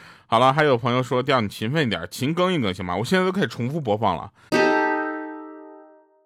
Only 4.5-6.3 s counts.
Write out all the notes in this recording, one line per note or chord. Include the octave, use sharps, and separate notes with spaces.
D#4 G4 A4